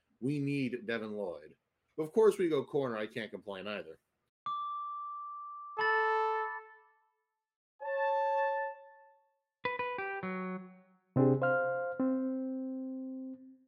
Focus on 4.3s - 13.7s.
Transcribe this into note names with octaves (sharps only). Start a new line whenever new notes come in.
D6
A4 A5 B5 A6
C#5 A5
B4
B4
G4
F#3
C3 C4 D4 G4 G#4
C5 F5 F6
C4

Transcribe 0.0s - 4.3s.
We need Devin Lloyd. Of course, we go corner. I can't complain either.